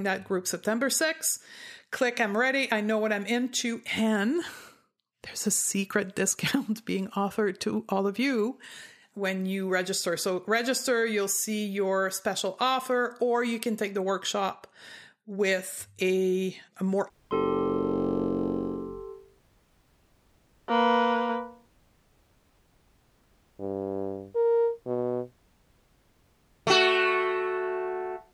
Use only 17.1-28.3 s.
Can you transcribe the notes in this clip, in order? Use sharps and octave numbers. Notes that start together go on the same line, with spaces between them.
F#1 G4 A4 C6
A#3 B4
G2
A#4
B2
A3 F#4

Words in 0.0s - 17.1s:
that group september 6th click i'm ready. I know what i'm into. And there's a secret discount being offered to all of you when you register. So register you'll see your special offer or you can take the workshop with a, a more